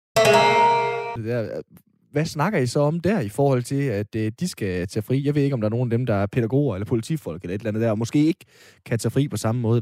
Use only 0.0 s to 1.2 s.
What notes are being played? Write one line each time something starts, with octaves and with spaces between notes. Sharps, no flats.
A3
G#3
A#3